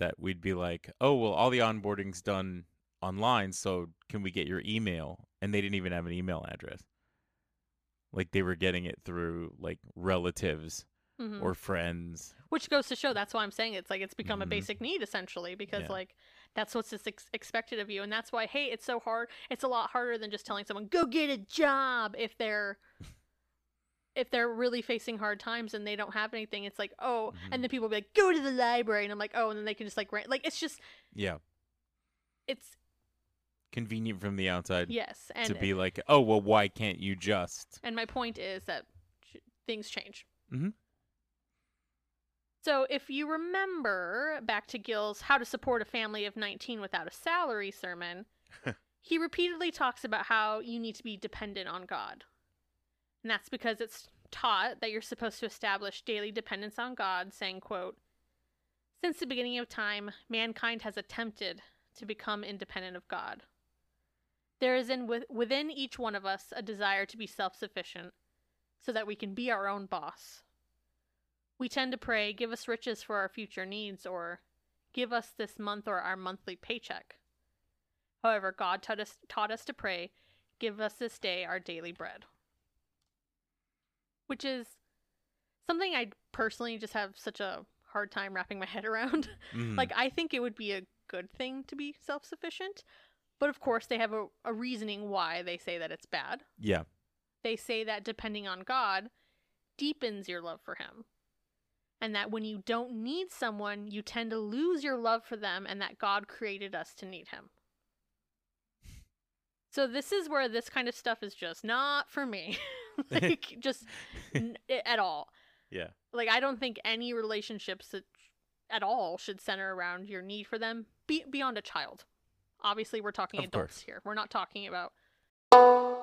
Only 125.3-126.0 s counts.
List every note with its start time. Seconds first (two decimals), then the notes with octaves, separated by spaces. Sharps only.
125.52 B3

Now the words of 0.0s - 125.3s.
that we'd be like, "Oh, well, all the onboarding's done online, so can we get your email?" And they didn't even have an email address. Like they were getting it through like relatives Mhm. or friends. Which goes to show that's why I'm saying it's like it's become a Mhm. basic need essentially because Yeah. like that's what's just ex- expected of you and that's why hey it's so hard it's a lot harder than just telling someone go get a job if they're if they're really facing hard times and they don't have anything it's like oh Mhm. and then people be like go to the library and I'm like oh and then they can just like rant like it's just Yeah. it's Convenient from the outside yes and to be like, oh, well, why can't you just? And my point is that things change. Mhm. So, if you remember back to Gil's How to Support a Family of 19 Without a Salary sermon, he repeatedly talks about how you need to be dependent on God. And that's because it's taught that you're supposed to establish daily dependence on God, saying, quote, Since the beginning of time, mankind has attempted to become independent of God. There is in with, within each one of us a desire to be self-sufficient so that we can be our own boss. We tend to pray, give us riches for our future needs or give us this month or our monthly paycheck. However, God taught us taught us to pray, give us this day our daily bread. Which is something I personally just have such a hard time wrapping my head around. Mhm. Like, I think it would be a good thing to be self sufficient. But of course, they have a, a reasoning why they say that it's bad. yeah. They say that depending on God deepens your love for Him. And that when you don't need someone, you tend to lose your love for them, and that God created us to need Him. So, this is where this kind of stuff is just not for me. like, just n- at all Yeah. like I don't think any relationships that at all should center around your need for them be- beyond a child. Obviously, we're talking Of adults course. here. We're not talking about